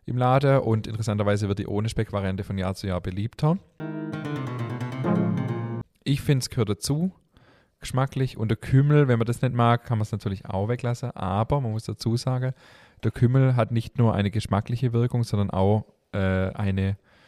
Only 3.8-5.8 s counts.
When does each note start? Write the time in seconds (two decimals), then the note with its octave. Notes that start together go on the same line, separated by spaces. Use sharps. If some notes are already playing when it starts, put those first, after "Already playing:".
Already playing: D#3 G#3 E4
4.13 D#3
4.25 D3
4.36 C3
4.47 B2
4.59 A#2
4.70 B2
4.80 B2
4.92 C3
5.04 A2 C#3 F3 G#3
5.15 C#3
5.37 C3
5.48 A#2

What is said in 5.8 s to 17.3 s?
Ich finde, es gehört dazu, geschmacklich. Und der Kümmel, wenn man das nicht mag, kann man es natürlich auch weglassen. Aber man muss dazu sagen, der Kümmel hat nicht nur eine geschmackliche Wirkung, sondern auch äh, eine